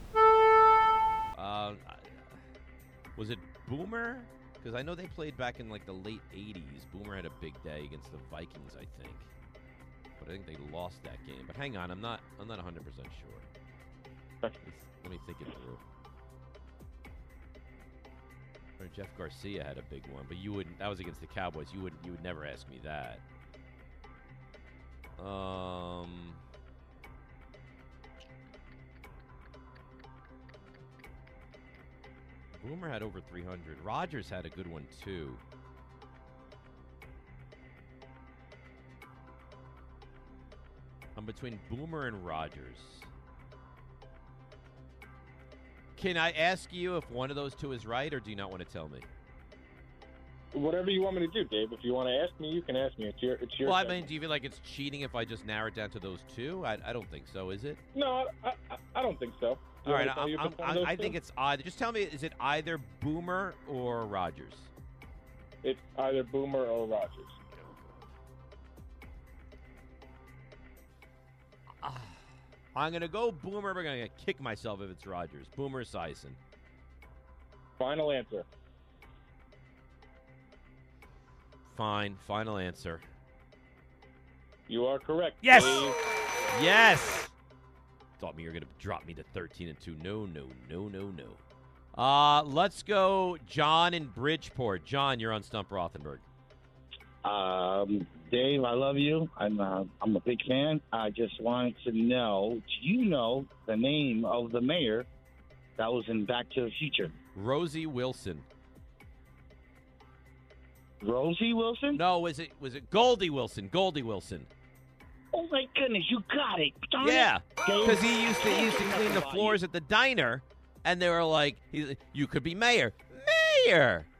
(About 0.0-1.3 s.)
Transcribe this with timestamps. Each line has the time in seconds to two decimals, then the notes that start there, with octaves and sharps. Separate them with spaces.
0.15 A4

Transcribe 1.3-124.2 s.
Um, I- was it Boomer? Because I know they played back in like the late '80s. Boomer had a big day against the Vikings, I think. But I think they lost that game. But hang on, I'm not I'm not 100 percent sure. Let me, let me think it through. Or Jeff Garcia had a big one, but you wouldn't. That was against the Cowboys. You wouldn't. you would never ask me that. Um. Boomer had over 300. Rogers had a good one too. I'm between Boomer and Rogers. Can I ask you if one of those two is right, or do you not want to tell me? whatever you want me to do, Dave. If you want to ask me, you can ask me. It's your it's your. Well, I mean, do you feel like it's cheating if I just narrow it down to those two? I, I don't think so. Is it? no, I, I, I don't think so. Do All right, want me to tell I'm, I'm, it's one of I'm, I two? think it's either. Just tell me, is it either Boomer or Rogers? it's either Boomer or Rogers. I'm gonna go Boomer. But I'm gonna kick myself if it's Rogers. Boomer Esiason. Final answer. Fine. Final answer. You are correct. Yes. Dave. Yes. Thought me you're gonna drop me to 13 and two. No, no, no, no, no. Uh, let's go, John in Bridgeport. John, you're on Stump Rothenberg. Um, Dave, I love you. I'm uh, I'm a big fan. I just wanted to know, do you know the name of the mayor that was in Back to the Future? Rosie Wilson. Rosie Wilson? No, was it was it Goldie Wilson? Goldie Wilson. Oh my goodness, you got it. Darn. Yeah, because he used to he used to clean the floors at the diner, and they were like, he's, "You could be mayor, mayor,